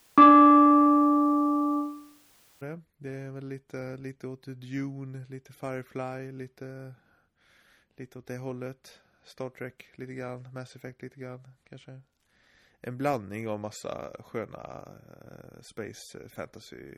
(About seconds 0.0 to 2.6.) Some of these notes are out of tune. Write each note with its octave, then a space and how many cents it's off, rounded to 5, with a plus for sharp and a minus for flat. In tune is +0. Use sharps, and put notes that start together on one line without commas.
D4 +0 D6 -10